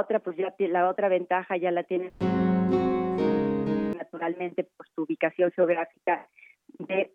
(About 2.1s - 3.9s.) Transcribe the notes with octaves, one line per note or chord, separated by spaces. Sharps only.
G#2 F#3 C4 F#4
G#2 F#3 C4 F#4
C#3 G#3 D#4 A#4
C#3 G#3 D#4 A#4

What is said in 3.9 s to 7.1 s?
naturalmente por su ubicación geográfica de